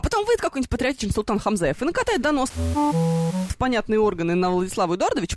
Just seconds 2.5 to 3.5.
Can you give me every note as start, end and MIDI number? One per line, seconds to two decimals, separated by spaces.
2.53 2.73 40
2.75 2.91 62
2.92 3.27 52
3.32 3.44 54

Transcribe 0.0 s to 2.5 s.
потом выйдет какой-нибудь патриотичный Султан Хамзаев и накатает донос